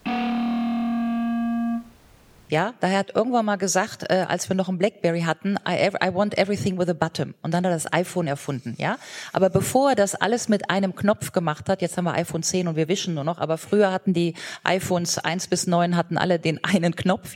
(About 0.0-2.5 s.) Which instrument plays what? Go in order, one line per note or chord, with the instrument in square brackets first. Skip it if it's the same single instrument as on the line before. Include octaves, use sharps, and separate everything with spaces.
[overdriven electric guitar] A#3 F#5